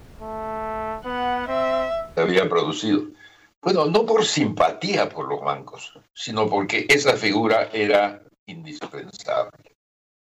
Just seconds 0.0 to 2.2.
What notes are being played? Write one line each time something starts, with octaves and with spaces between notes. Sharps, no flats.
A3
B3 F#5
C4 E5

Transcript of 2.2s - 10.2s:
había producido. Bueno, no por simpatía por los bancos, sino porque esa figura era indispensable.